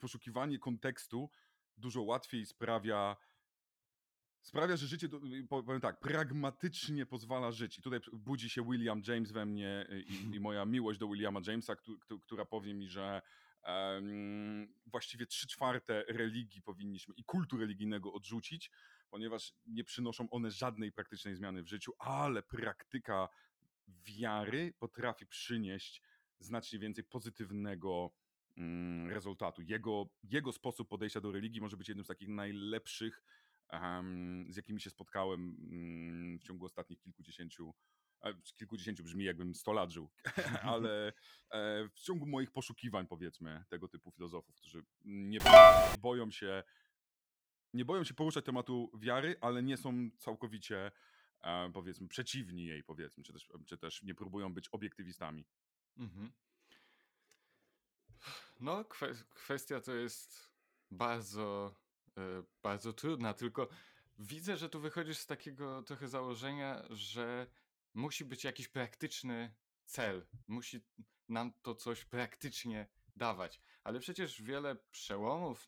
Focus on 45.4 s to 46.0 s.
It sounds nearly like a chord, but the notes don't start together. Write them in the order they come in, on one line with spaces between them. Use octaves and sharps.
F#5 C6 E5 D6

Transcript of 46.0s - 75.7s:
boją się nie boją się poruszać tematu wiary, ale nie są całkowicie e, powiedzmy przeciwni jej powiedzmy, czy też, czy też nie próbują być obiektywistami. Mhm. No kwestia to jest bardzo e, bardzo trudna, tylko widzę, że tu wychodzisz z takiego trochę założenia, że musi być jakiś praktyczny cel. Musi nam to coś praktycznie dawać. Ale przecież wiele przełomów